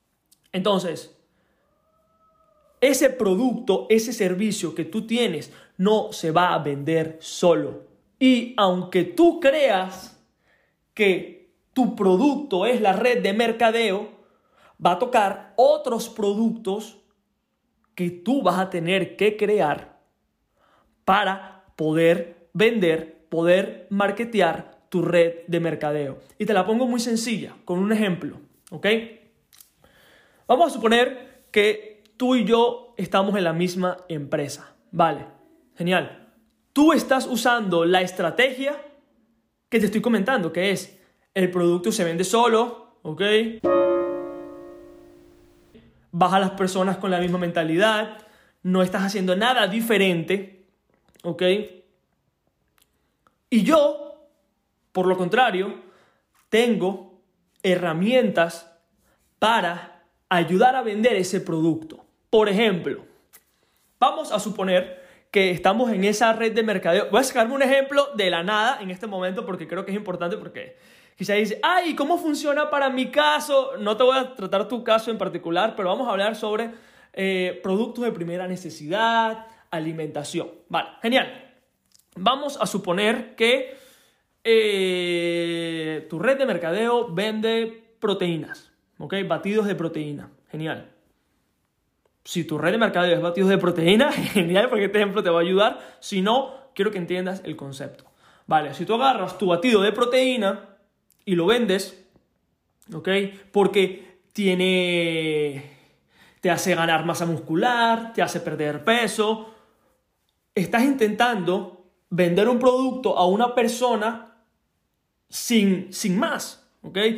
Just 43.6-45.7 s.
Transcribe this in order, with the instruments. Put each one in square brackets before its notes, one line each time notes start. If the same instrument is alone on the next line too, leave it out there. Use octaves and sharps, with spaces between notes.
[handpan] D4 F4 C#5 D#5